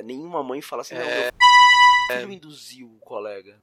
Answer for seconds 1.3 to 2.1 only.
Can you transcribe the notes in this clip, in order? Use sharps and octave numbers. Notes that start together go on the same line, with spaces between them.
B5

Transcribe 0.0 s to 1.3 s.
Nenhuma mãe fala assim, não, É.